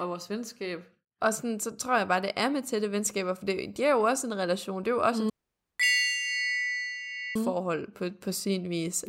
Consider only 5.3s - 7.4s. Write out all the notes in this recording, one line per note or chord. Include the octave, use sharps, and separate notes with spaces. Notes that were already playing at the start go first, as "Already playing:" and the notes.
B6 C#7 F7